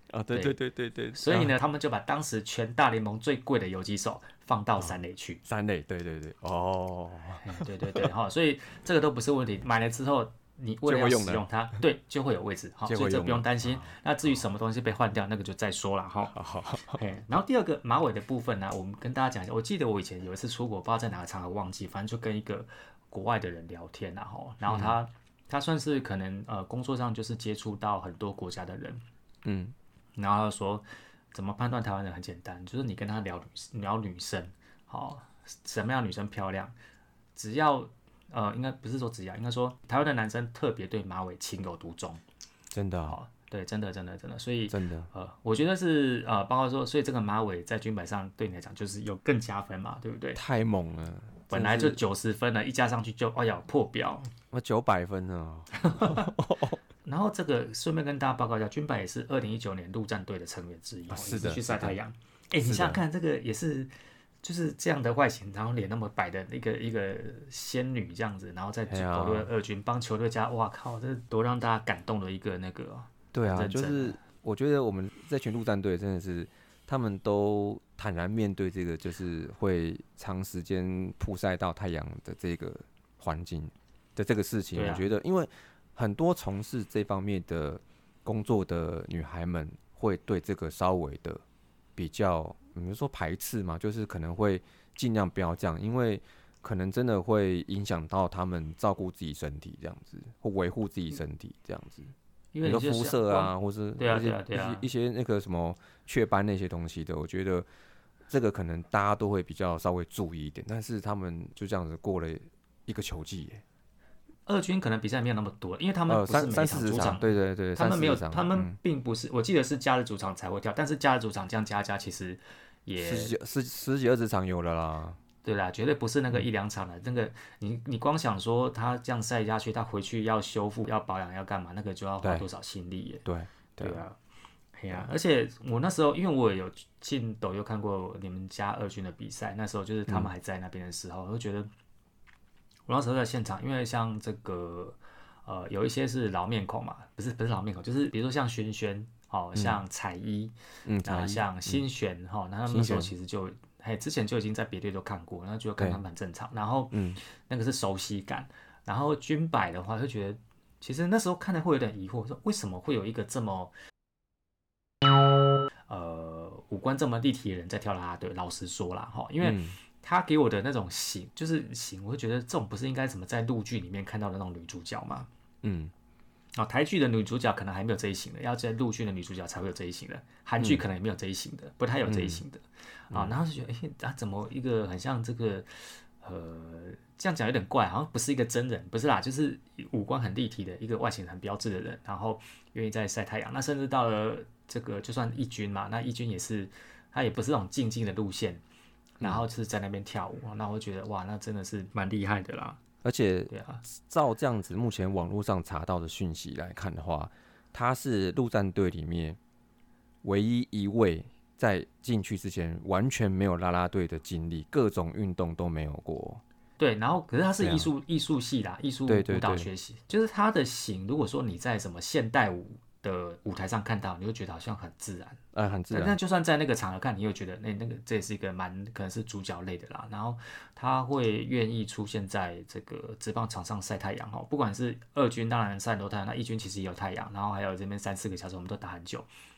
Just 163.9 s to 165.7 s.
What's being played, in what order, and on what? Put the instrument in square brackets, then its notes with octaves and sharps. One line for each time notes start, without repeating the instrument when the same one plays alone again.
[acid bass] C#3 [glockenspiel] E6 F#7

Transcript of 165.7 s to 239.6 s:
呃五官这么立体的人在跳啦啦队？老实说啦，哈，因为他给我的那种型，就是型，我会觉得这种不是应该怎么在陆剧里面看到的那种女主角吗？嗯，哦，台剧的女主角可能还没有这一型的，要在陆剧的女主角才会有这一型的，韩剧可能也没有这一型的，不太有这一型的啊。然后就觉得，哎，啊，怎么一个很像这个，呃，这样讲有点怪，好像不是一个真人，不是啦，就是五官很立体的一个外形很标志的人，然后愿意在晒太阳。那甚至到了这个，就算义军嘛，那义军也是，他也不是那种静静的路线，然后就是在那边跳舞，那我觉得哇，那真的是蛮厉害的啦。而且对啊，照这样子，目前网络上查到的讯息来看的话，他是陆战队里面唯一一位在进去之前完全没有啦啦队的经历，各种运动都没有过。对，然后可是他是艺术艺术系啦，艺术舞蹈学习，就是他的型。如果说你在什么现代舞的舞台上看到，你会觉得好像很自然。呃，很自然。那。就算在那个场合看，你又觉得那那个这也是一个蛮可能是主角类的啦。然后他会愿意出现在这个职棒场上晒太阳哦，不管是二军当然晒很多太阳，那一军其实也有太阳，然后还有这边三四个小时我们都打很久，